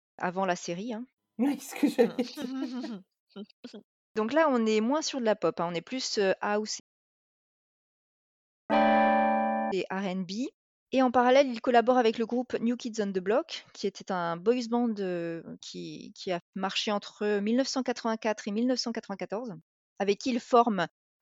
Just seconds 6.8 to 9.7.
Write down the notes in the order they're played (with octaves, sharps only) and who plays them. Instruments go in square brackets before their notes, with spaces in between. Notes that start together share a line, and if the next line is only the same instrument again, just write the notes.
[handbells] A3 D4 C#5 D5 G5 B5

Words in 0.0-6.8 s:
avant la série. hein. Oui, ce que j'allais dire. Donc là, on est moins sur de la pop, hein, on est plus euh, house